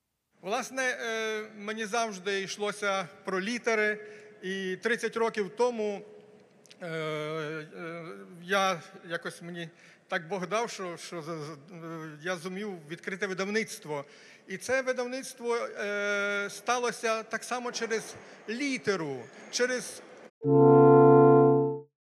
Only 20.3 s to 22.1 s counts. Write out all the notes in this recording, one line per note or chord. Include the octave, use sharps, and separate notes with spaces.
C#3 B3 F4 A4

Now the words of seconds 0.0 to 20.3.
Власне, е, мені завжди йшлося про літери, і 30 років тому е, е, я якось мені так Бог дав, що що я зумів відкрити видавництво. І це видавництво е, сталося так само через літеру, через